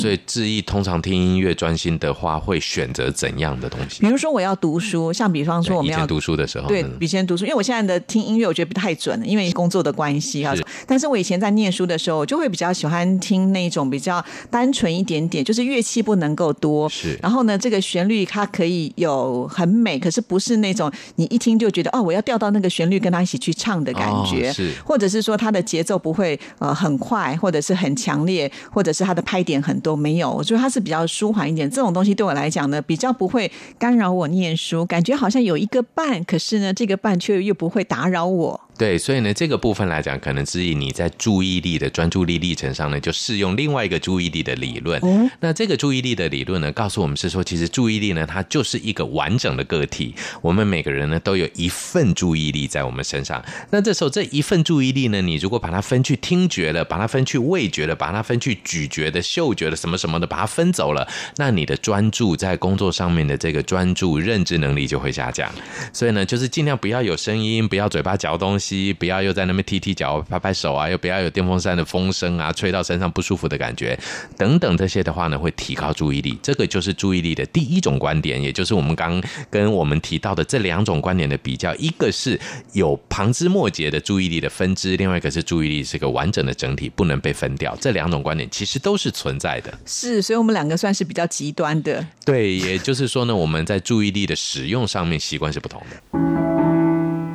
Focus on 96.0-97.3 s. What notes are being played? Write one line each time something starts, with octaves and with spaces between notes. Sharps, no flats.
E3 C#4
C#4 E4
E3 D4